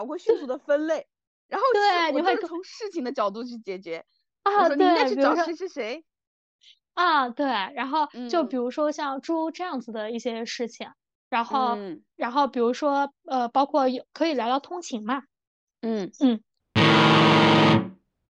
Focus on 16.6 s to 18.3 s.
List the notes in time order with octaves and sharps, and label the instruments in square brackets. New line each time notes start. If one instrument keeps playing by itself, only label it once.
[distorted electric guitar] A2 D#3